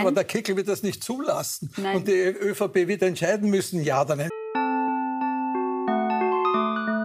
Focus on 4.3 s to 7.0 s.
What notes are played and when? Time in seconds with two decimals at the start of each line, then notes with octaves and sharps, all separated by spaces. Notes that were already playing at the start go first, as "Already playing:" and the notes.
Already playing: A4
4.55 C4 A5
4.88 C4
5.21 C4 A5
5.55 F#4
5.88 A3 F#5
6.10 A5
6.21 F#4
6.32 C6
6.45 D#6
6.54 A3 D6
6.76 F#6
6.87 A3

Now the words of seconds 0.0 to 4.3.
aber der Kickel wird das nicht zulassen. Nein. Und die ÖVP wird entscheiden müssen, ja oder nein.